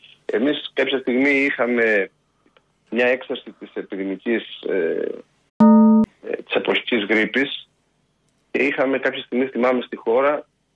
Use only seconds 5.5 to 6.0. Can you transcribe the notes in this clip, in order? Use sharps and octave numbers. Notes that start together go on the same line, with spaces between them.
A3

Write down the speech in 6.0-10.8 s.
της εποχικής γρήπης και είχαμε κάποια στιγμή, θυμάμαι, στη χώρα